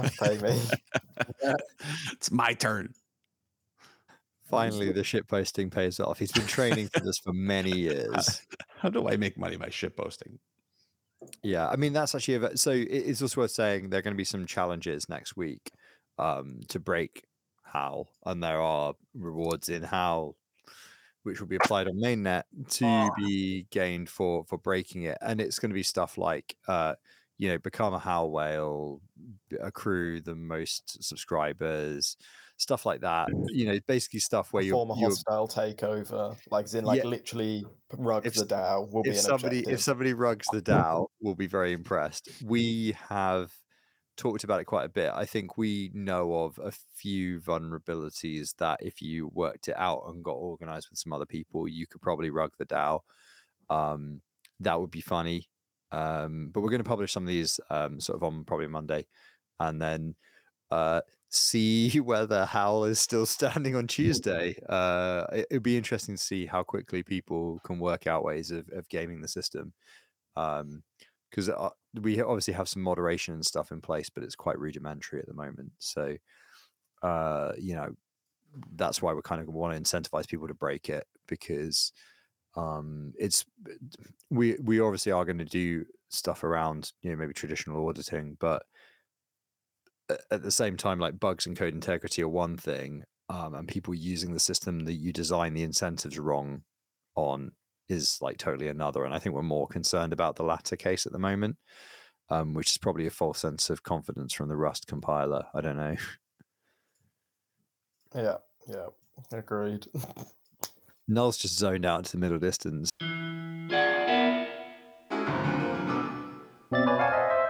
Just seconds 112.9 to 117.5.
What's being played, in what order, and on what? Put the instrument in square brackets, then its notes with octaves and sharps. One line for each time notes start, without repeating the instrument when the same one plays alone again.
[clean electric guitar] E3
F4 G#4 D5 F#5
B3 E4 A#4
[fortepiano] G#3 C#4 E4 F#4 G#4 A4
G#1 C#2 F#2 A#2 C4
D2 G2 F3 F#3 C4
A#3 C4
E3 F#3
D2 B2 D3 D6 E6
[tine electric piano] B2 C4 D5 E5 A6
B4 C#5 D5 G#5
D5 F5 F#5 G#5 A5
C5 D#5 E5
C5 E5